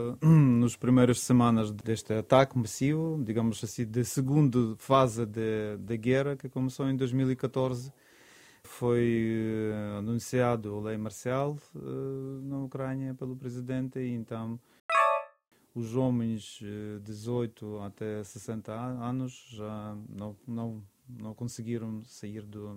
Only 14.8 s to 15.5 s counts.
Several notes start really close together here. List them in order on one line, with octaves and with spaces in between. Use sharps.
E5 D#6 C#5 D5 A5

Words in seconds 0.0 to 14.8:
nos primeiras semanas deste ataque massivo, digamos assim, da segunda fase da guerra, que começou em 2014, foi uh, anunciado a lei marcial uh, na Ucrânia pelo presidente e então